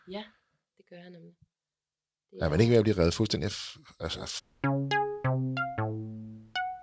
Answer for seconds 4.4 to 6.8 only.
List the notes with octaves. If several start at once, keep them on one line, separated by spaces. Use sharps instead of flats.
C#3
G#4
C3
F5
A2
F#5